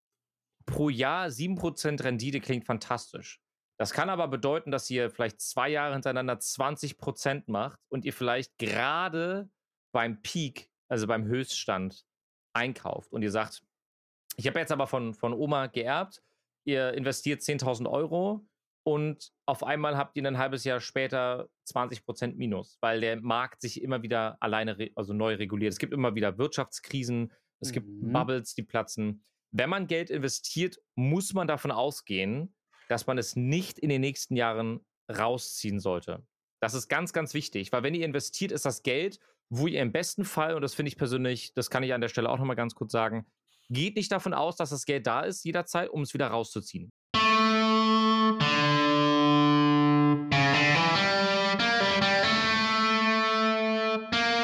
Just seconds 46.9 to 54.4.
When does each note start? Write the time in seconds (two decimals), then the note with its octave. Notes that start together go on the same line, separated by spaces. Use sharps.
47.14 A3
48.41 D3
50.32 C#3
50.53 D3
50.75 E3
50.95 G3
51.59 A#3
51.80 G3
52.02 G3
52.23 A3
54.13 A#3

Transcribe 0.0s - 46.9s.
pro Jahr 7% Rendite klingt fantastisch. Das kann aber bedeuten, dass ihr vielleicht zwei Jahre hintereinander 20 Prozent macht und ihr vielleicht gerade beim Peak, also beim Höchststand, einkauft und ihr sagt, ich habe jetzt aber von, von Oma geerbt, ihr investiert 10.000 Euro und auf einmal habt ihr ein halbes Jahr später 20 Prozent Minus, weil der Markt sich immer wieder alleine, also neu reguliert. Es gibt immer wieder Wirtschaftskrisen, es mhm. gibt Bubbles, die platzen. Wenn man Geld investiert, muss man davon ausgehen, dass man es nicht in den nächsten Jahren rausziehen sollte. Das ist ganz, ganz wichtig, weil wenn ihr investiert, ist das Geld, wo ihr im besten Fall, und das finde ich persönlich, das kann ich an der Stelle auch nochmal ganz kurz sagen, geht nicht davon aus, dass das Geld da ist jederzeit, um es wieder rauszuziehen.